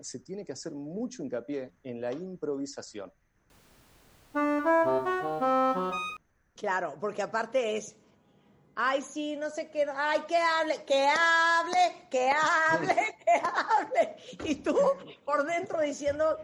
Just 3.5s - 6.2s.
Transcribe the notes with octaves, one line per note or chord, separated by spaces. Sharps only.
D4
E4
C3
F#4
D#3
C4
F#3
D#6